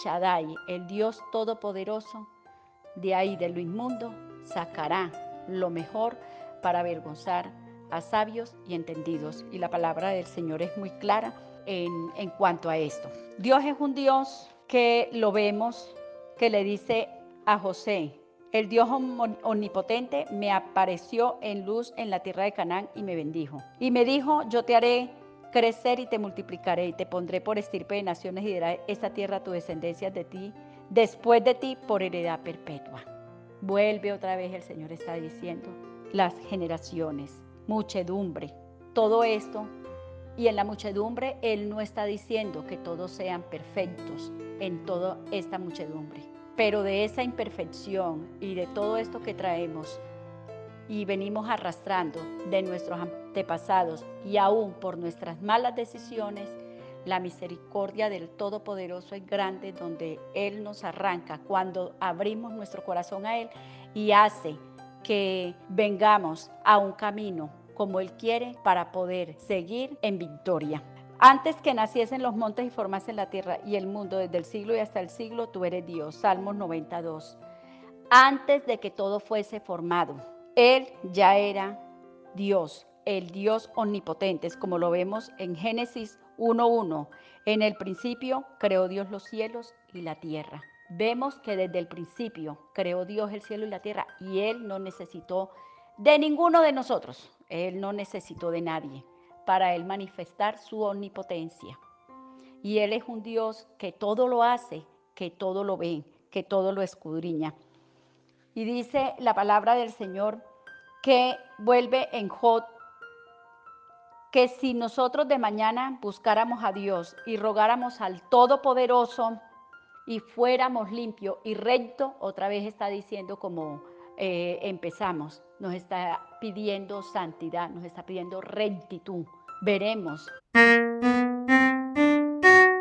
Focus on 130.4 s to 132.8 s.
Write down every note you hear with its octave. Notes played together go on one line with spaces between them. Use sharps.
A#3
B3
C4
D4
F#4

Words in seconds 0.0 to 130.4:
Chadai, el Dios Todopoderoso, de ahí de lo inmundo, sacará lo mejor para avergonzar a sabios y entendidos. Y la palabra del Señor es muy clara en, cuanto a esto. Dios es un Dios que lo vemos, que le dice a José, el Dios omnipotente me apareció en luz en la tierra de Canaán y me bendijo. Y me dijo, yo te haré crecer y te multiplicaré y te pondré por estirpe de naciones y daré esta tierra a tu descendencia de ti, después de ti por heredad perpetua. Vuelve otra vez, el Señor está diciendo, las generaciones, muchedumbre, todo esto. Y en la muchedumbre Él no está diciendo que todos sean perfectos en toda esta muchedumbre. Pero de esa imperfección y de todo esto que traemos y venimos arrastrando de nuestros antepasados y aún por nuestras malas decisiones, la misericordia del Todopoderoso es grande donde Él nos arranca cuando abrimos nuestro corazón a Él y hace que vengamos a un camino como Él quiere para poder seguir en victoria. Antes que naciesen los montes y formasen la tierra y el mundo desde el siglo y hasta el siglo, tú eres Dios. Salmos 92. Antes de que todo fuese formado, Él ya era Dios, el Dios omnipotente, como lo vemos en Génesis 1.1. En el principio creó Dios los cielos y la tierra vemos que desde el principio creó Dios el cielo y la tierra y Él no necesitó de ninguno de nosotros. Él no necesitó de nadie para Él manifestar su omnipotencia. Y Él es un Dios que todo lo hace, que todo lo ve, que todo lo escudriña. Y dice la palabra del Señor que vuelve en Jod que si nosotros de mañana buscáramos a Dios y rogáramos al Todopoderoso, y fuéramos limpio y recto, otra vez está diciendo como eh, empezamos, nos está pidiendo santidad, nos está pidiendo rectitud. Veremos